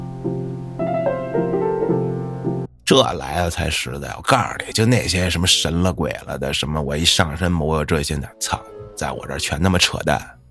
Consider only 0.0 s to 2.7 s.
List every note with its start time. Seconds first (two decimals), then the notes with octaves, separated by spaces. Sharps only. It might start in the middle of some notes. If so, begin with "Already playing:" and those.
Already playing: C3 F3
0.24 C3 F3
0.79 C3 F3 E5
0.87 F5
0.94 E5
1.06 C5
1.34 C3 F3 A#4
1.53 G4
1.61 A4
1.81 A#4
1.89 C3 F3 A4
2.44 C3 F3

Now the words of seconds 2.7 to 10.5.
这来的才实在。我告诉你，就那些什么神了鬼了的，什么我一上身，我有这些呢，操，在我这全他妈扯淡。